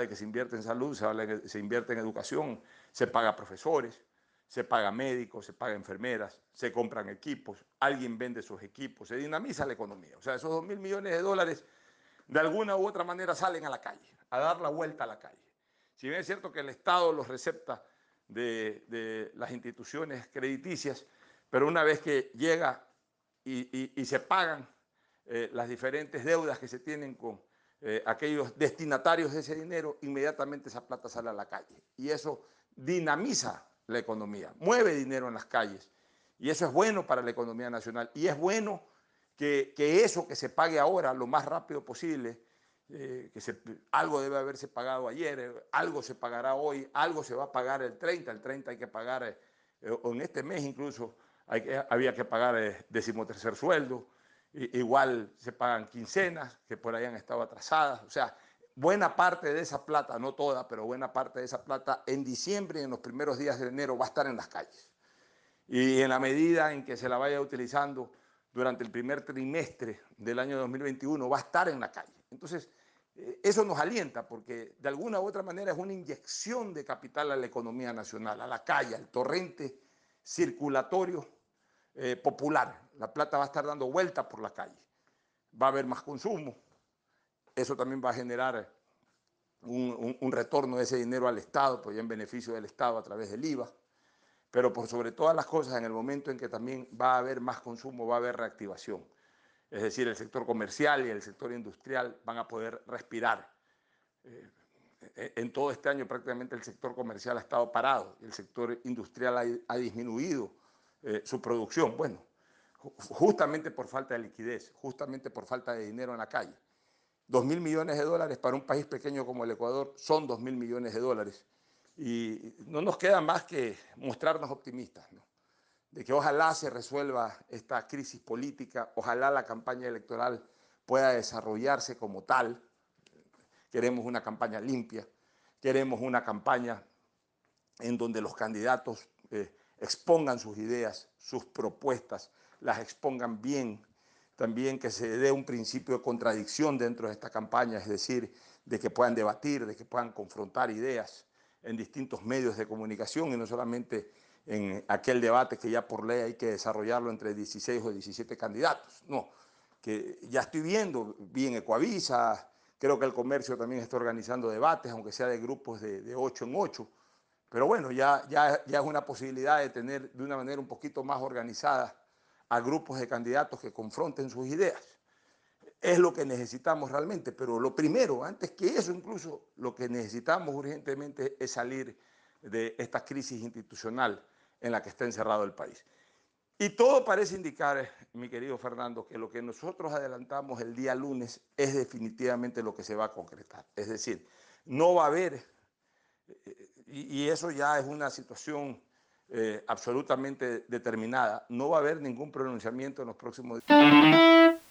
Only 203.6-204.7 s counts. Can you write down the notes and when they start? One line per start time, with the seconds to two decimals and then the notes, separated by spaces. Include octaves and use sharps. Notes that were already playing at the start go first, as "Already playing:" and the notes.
203.70 D4
203.81 D3
203.91 D3
204.02 D#3
204.13 E4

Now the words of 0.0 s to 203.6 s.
de que se invierte en salud, se, habla de que se invierte en educación, se paga profesores, se paga médicos, se paga enfermeras, se compran equipos, alguien vende sus equipos, se dinamiza la economía. O sea, esos 2 mil millones de dólares de alguna u otra manera salen a la calle, a dar la vuelta a la calle. Si bien es cierto que el Estado los recepta de, las instituciones crediticias, pero una vez que llega y, se pagan eh, las diferentes deudas que se tienen con eh, aquellos destinatarios de ese dinero, inmediatamente esa plata sale a la calle. Y eso dinamiza la economía, mueve dinero en las calles. Y eso es bueno para la economía nacional. Y es bueno que, eso que se pague ahora lo más rápido posible, eh, que algo debe haberse pagado ayer, algo se pagará hoy, algo se va a pagar el 30, el 30 hay que pagar, eh, o en este mes incluso hay que, había que pagar el eh, decimotercer sueldo, igual se pagan quincenas que por ahí han estado atrasadas, o sea, buena parte de esa plata, no toda, pero buena parte de esa plata en diciembre y en los primeros días de enero va a estar en las calles. Y en la medida en que se la vaya utilizando, durante el primer trimestre del año 2021 va a estar en la calle. Entonces, eh, eso nos alienta porque de alguna u otra manera es una inyección de capital a la economía nacional, a la calle, al torrente circulatorio eh, popular. La plata va a estar dando vueltas por la calle. Va a haber más consumo. Eso también va a generar un, un retorno de ese dinero al Estado, pues ya en beneficio del Estado a través del IVA pero por sobre todas las cosas, en el momento en que también va a haber más consumo, va a haber reactivación. Es decir, el sector comercial y el sector industrial van a poder respirar. Eh, en todo este año prácticamente el sector comercial ha estado parado, el sector industrial ha, disminuido eh, su producción. Bueno, justamente por falta de liquidez, justamente por falta de dinero en la calle. Dos mil millones de dólares para un país pequeño como el Ecuador son dos mil millones de dólares y no nos queda más que mostrarnos optimistas, de que ojalá se resuelva esta crisis política, ojalá la campaña electoral pueda desarrollarse como tal. Queremos una campaña limpia, queremos una campaña en donde los candidatos eh, expongan sus ideas, sus propuestas, las expongan bien, también que se dé un principio de contradicción dentro de esta campaña, es decir, de que puedan debatir, de que puedan confrontar ideas en distintos medios de comunicación y no solamente en aquel debate que ya por ley hay que desarrollarlo entre 16 o 17 candidatos. No, que ya estoy viendo, bien Ecoavisa, creo que el comercio también está organizando debates, aunque sea de grupos de, de 8 en 8. Pero bueno, ya, ya, ya es una posibilidad de tener de una manera un poquito más organizada a grupos de candidatos que confronten sus ideas es lo que necesitamos realmente, pero lo primero, antes que eso incluso, lo que necesitamos urgentemente es salir de esta crisis institucional en la que está encerrado el país. Y todo parece indicar, mi querido Fernando, que lo que nosotros adelantamos el día lunes es definitivamente lo que se va a concretar. Es decir, no va a haber, eh, y eso ya es una situación eh, absolutamente determinada, no va a haber ningún pronunciamiento en los próximos